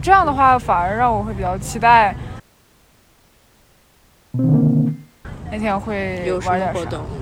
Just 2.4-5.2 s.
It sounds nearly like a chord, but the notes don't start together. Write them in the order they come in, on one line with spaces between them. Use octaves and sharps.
B2 C4 D#3 D3 A#3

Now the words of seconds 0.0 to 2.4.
这样的话，反而让我会比较期待